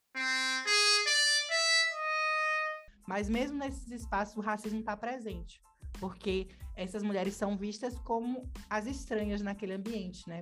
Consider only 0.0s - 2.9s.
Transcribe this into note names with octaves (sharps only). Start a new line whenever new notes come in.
C4
G#4
D5
E5
D#5